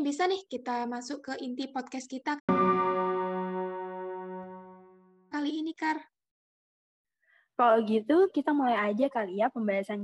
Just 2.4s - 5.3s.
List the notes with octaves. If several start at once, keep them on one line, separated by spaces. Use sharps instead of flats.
F#3 D6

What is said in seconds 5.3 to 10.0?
kali ini, Kar. Kalau gitu, kita mulai aja kali ya pembahasan